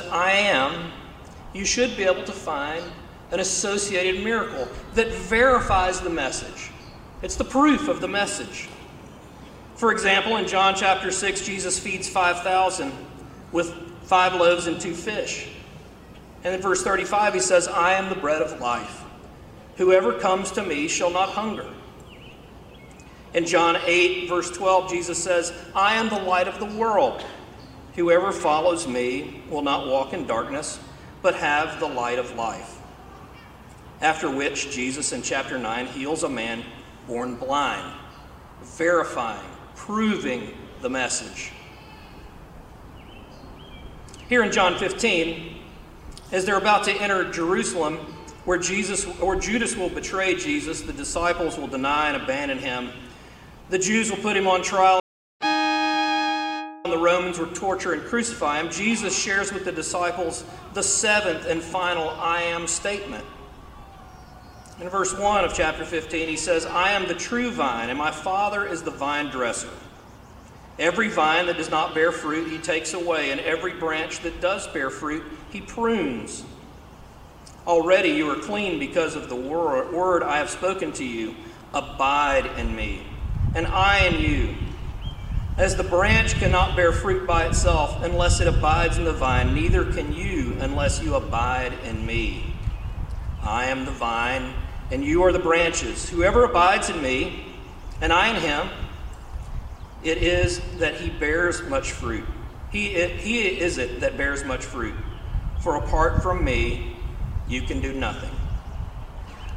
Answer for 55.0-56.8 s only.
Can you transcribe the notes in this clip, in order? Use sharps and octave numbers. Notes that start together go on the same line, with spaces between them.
D#4 G#5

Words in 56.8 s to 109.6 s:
and the Romans will torture and crucify him. Jesus shares with the disciples the seventh and final I am statement. In verse 1 of chapter 15, he says, I am the true vine, and my Father is the vine dresser. Every vine that does not bear fruit, he takes away, and every branch that does bear fruit, he prunes, Already you are clean because of the word I have spoken to you. Abide in me, and I in you. As the branch cannot bear fruit by itself unless it abides in the vine, neither can you unless you abide in me. I am the vine, and you are the branches. Whoever abides in me, and I in him, it is that he bears much fruit. He, it, he is it that bears much fruit. For apart from me, you can do nothing.